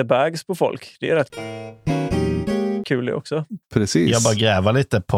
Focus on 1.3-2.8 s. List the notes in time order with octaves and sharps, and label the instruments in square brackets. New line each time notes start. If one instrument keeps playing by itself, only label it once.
[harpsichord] A2 A#4
[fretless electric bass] D#3 C#4 [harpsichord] F#3 A#3 B3
[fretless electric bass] E2 A#2 F#3 [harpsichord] C#4 D#4 G4
[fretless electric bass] G#3 A#3 [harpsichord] G4 C#5